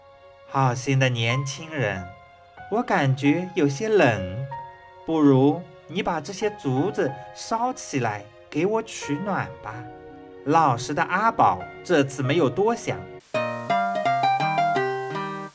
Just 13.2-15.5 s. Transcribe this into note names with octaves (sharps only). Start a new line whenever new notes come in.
A#2 D#5
G3 F5
D#5
C3 F5
G5
D#3 G3 G5
F5
C3 G4
D#3 G3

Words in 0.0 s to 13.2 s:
：“好心的年轻人，我感觉有些冷，不如……”你把这些竹子烧起来，给我取暖吧。老实的阿宝这次没有多想，